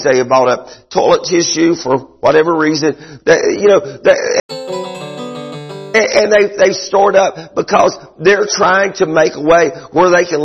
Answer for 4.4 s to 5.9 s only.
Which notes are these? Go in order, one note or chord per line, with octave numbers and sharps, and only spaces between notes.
C4 A4
F#3 B4
F#3
C5
D3
B3
D3
D3
G3